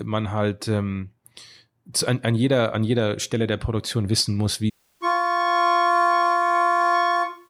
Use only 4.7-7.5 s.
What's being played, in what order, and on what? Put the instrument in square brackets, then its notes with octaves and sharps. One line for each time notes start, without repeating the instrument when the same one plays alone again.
[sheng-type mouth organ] F4 C#6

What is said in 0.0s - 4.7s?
man halt ähm, an, an, jeder, an jeder Stelle der Produktion wissen muss, wie